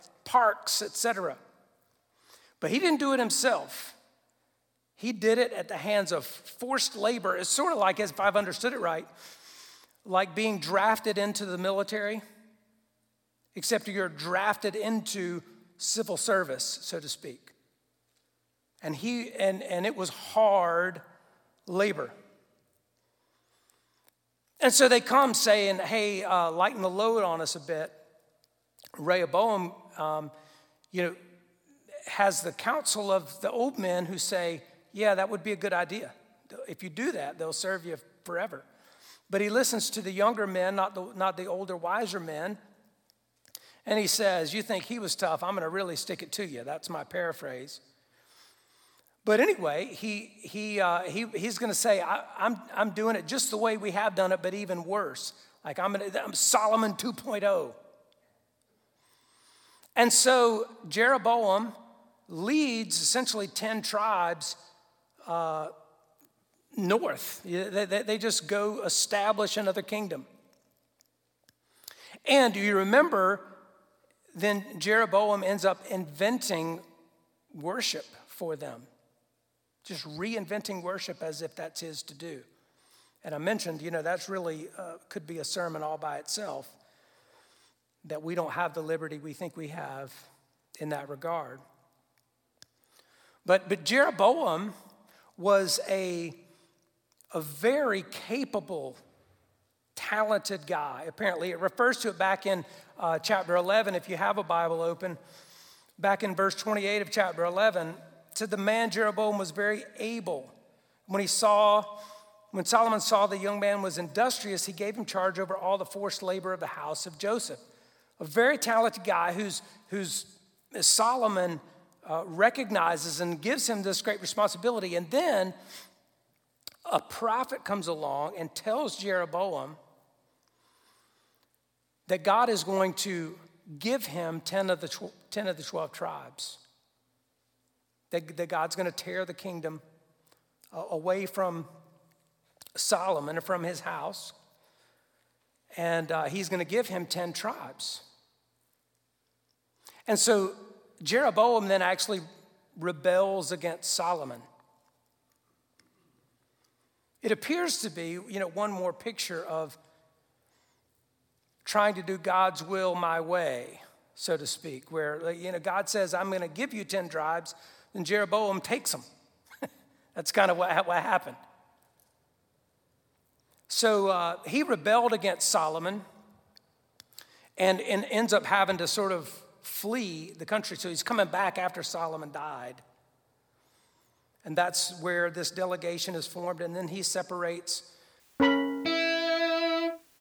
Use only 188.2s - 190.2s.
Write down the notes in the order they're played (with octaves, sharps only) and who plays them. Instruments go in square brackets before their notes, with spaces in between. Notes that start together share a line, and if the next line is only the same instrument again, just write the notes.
[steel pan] C#4 A#4 B5
[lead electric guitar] E4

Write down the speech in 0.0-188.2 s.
parks, etc. But he didn't do it himself. He did it at the hands of forced labor. It's sort of like, if I've understood it right, like being drafted into the military, except you're drafted into civil service, so to speak. And he and, and it was hard labor. And so they come saying, hey, uh, lighten the load on us a bit. Rehoboam, um, you know, has the counsel of the old men who say, yeah, that would be a good idea. If you do that, they'll serve you forever. But he listens to the younger men, not the, not the older, wiser men. And he says, You think he was tough? I'm going to really stick it to you. That's my paraphrase. But anyway, he, he, uh, he, he's going to say, I, am I'm, I'm doing it just the way we have done it, but even worse. Like I'm, gonna, I'm Solomon 2.0. And so Jeroboam leads essentially 10 tribes uh, north. They, they, they just go establish another kingdom. And do you remember, then Jeroboam ends up inventing worship for them just reinventing worship as if that's his to do. And I mentioned, you know, that's really uh, could be a sermon all by itself, that we don't have the liberty we think we have in that regard. But, but Jeroboam was a, a very capable, talented guy. Apparently, it refers to it back in uh, chapter 11, if you have a Bible open. Back in verse 28 of chapter 11, said the man Jeroboam was very able. When he saw, when Solomon saw the young man was industrious, he gave him charge over all the forced labor of the house of Joseph. A very talented guy who's, who's Solomon uh, recognizes and gives him this great responsibility. And then a prophet comes along and tells Jeroboam that God is going to give him 10 of the, tw- 10 of the 12 tribes that, that God's going to tear the kingdom uh, away from Solomon and from his house, and uh, he's going to give him 10 tribes. And so Jeroboam then actually rebels against Solomon. It appears to be, you know, one more picture of trying to do God's will my way, so to speak, where, you know, God says, I'm going to give you 10 tribes, and Jeroboam takes them. That's kind of what, what happened. So uh, he rebelled against Solomon and, and ends up having to sort of flee the country. So he's coming back after Solomon died. And that's where this delegation is formed. And then he separates